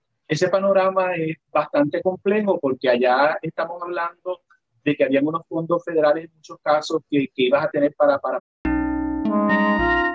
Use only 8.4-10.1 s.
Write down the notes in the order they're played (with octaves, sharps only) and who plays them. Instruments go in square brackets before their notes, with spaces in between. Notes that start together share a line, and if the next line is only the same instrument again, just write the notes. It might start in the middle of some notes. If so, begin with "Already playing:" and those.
[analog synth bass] B1 [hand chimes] C#4 D#4
[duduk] G#3 [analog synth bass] A3
[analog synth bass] G3 [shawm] A#5
[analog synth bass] A#1 [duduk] F4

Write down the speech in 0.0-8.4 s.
Ese panorama es bastante complejo porque allá estamos hablando de que habían unos fondos federales en muchos casos que, ibas a tener para, para